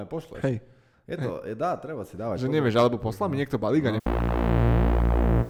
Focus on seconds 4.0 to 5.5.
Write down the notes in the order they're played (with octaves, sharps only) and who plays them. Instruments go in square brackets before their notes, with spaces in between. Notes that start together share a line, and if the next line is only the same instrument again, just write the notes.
[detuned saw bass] A#1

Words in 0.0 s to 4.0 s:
aj pošleš. Hej. Je to, je, dá, treba si dávať. Že nevieš, alebo poslal mi niekto balík a no.